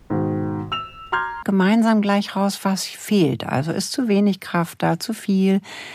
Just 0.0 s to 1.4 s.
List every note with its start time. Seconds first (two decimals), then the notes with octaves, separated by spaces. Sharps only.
0.10 G#2 B2 D#3
0.72 E6 F7
1.12 A#5 C6 D6 F6 G6 G#6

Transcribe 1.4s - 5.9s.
gemeinsam gleich raus, was fehlt. Also ist zu wenig Kraft da, zu viel